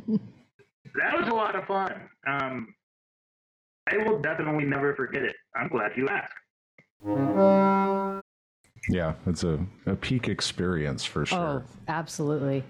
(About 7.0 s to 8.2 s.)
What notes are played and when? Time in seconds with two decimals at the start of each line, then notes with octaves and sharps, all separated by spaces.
7.03 G#2
7.14 C#3
7.24 G#2
7.34 G3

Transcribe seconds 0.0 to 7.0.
that was a lot of fun. Um, I will definitely never forget it. I'm glad you asked.